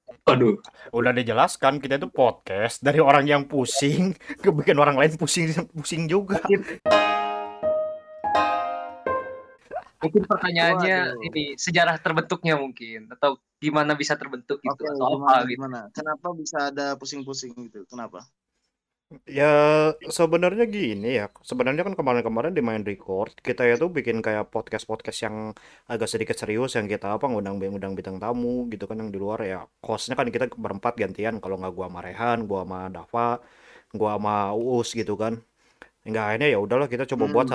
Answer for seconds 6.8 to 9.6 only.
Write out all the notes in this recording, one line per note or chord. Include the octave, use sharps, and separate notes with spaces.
D#5
G#3 D#4 G#4 F5
D#5
G#5
C4 D#4 C5 D#5 F5
C5